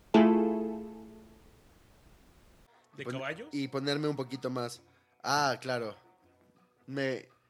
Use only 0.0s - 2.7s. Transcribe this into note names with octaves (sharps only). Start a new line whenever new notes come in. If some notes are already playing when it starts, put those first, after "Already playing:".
A3 E4 F4 G#4 A4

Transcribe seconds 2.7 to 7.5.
¿De Pon- caballos? Y ponerme un poquito más. Ah, claro. Me